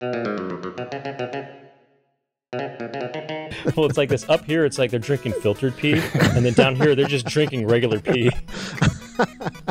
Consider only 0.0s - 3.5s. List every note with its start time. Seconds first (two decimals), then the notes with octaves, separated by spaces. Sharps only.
0.01 B2
0.13 A#2
0.25 G#2
0.38 F#2
0.50 F2
0.63 F#2
0.78 B2
0.92 C#3
1.05 C#3
1.19 B2
1.33 C#3
2.53 B2
2.59 C#3
2.80 A#2
2.94 C#3
3.01 B2
3.14 D#3
3.29 D#3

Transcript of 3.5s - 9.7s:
well, it's like this up here. It's like they're drinking filtered pee, and then down here they're just drinking regular pee.